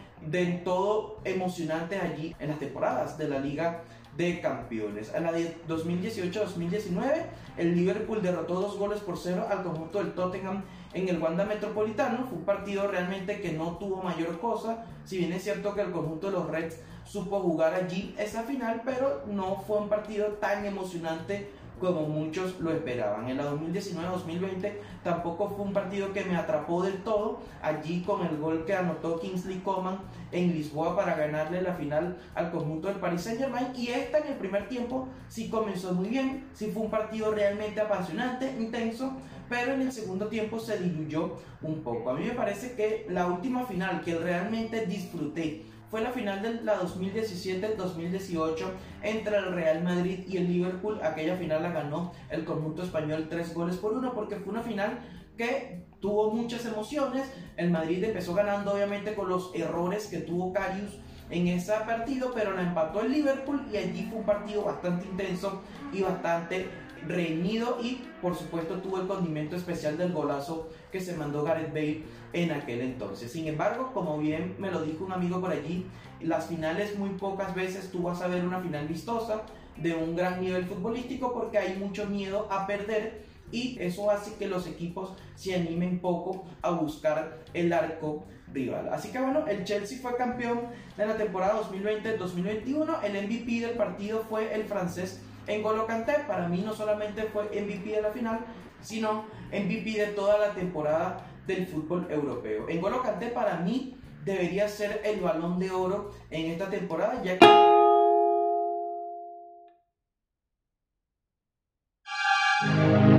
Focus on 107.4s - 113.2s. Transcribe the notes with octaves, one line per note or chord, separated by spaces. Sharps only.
F4 G#4
G5 G#5 D6 F6 G6 G#6
G#2 C3 D#3 G#3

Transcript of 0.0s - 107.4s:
del todo emocionante allí en las temporadas de la Liga de campeones. En la de 2018-2019, el Liverpool derrotó dos goles por cero al conjunto del Tottenham en el Wanda Metropolitano. Fue un partido realmente que no tuvo mayor cosa. Si bien es cierto que el conjunto de los Reds supo jugar allí esa final, pero no fue un partido tan emocionante como muchos lo esperaban. En la 2019-2020 tampoco fue un partido que me atrapó del todo, allí con el gol que anotó Kingsley Coman en Lisboa para ganarle la final al conjunto del Paris Saint Germain y esta en el primer tiempo sí comenzó muy bien, sí fue un partido realmente apasionante, intenso, pero en el segundo tiempo se diluyó un poco. A mí me parece que la última final que realmente disfruté fue la final de la 2017-2018 entre el Real Madrid y el Liverpool. Aquella final la ganó el conjunto español tres goles por uno porque fue una final que tuvo muchas emociones. El Madrid empezó ganando obviamente con los errores que tuvo Carius en ese partido, pero la empató el Liverpool y allí fue un partido bastante intenso y bastante reñido y por supuesto tuvo el condimento especial del golazo que se mandó Gareth Bale en aquel entonces. Sin embargo, como bien me lo dijo un amigo por allí, las finales muy pocas veces tú vas a ver una final vistosa de un gran nivel futbolístico porque hay mucho miedo a perder y eso hace que los equipos se animen poco a buscar el arco rival. Así que bueno, el Chelsea fue campeón de la temporada 2020-2021, el MVP del partido fue el francés en Golo Kanté para mí no solamente fue MVP de la final, sino MVP de toda la temporada del fútbol europeo. En Golo Kanté para mí debería ser el balón de oro en esta temporada, ya